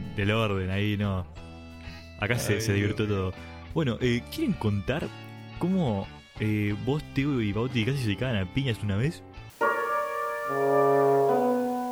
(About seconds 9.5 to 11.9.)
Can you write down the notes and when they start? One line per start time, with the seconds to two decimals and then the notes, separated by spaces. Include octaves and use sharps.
9.61 A#4 C#5 D5
10.48 C#3
11.29 B3